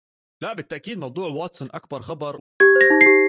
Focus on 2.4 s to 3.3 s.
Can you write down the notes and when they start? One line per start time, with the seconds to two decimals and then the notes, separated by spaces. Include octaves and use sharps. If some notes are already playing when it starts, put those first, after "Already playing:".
2.60 G4 G#6
2.76 C5
2.81 A#6
2.90 D#4
3.01 C7
3.06 G4